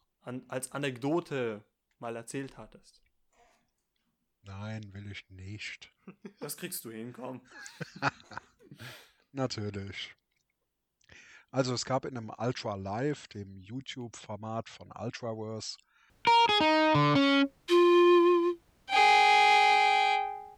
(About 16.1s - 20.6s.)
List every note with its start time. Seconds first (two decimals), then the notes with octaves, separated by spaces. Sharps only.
16.27 A#4
16.49 G#4
16.61 D#4
16.95 D3
17.15 C#4
17.69 F4
18.90 G#4 G5